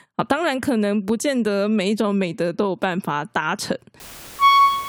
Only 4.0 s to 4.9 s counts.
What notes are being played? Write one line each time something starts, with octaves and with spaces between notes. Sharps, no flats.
C#6